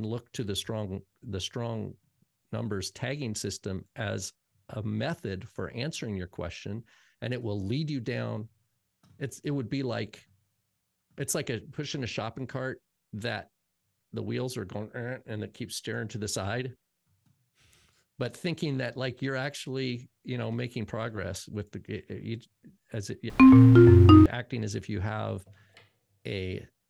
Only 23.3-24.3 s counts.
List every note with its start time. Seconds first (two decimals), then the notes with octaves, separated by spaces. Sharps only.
23.40 C4
23.52 A#2
23.75 F4
23.87 F#2
24.09 D#4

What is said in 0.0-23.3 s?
look to the strong the strong numbers tagging system as a method for answering your question and it will lead you down. It's it would be like it's like a pushing a shopping cart that the wheels are going "Eh," and it keeps staring to the side. But thinking that like you're actually you know making progress with the as it,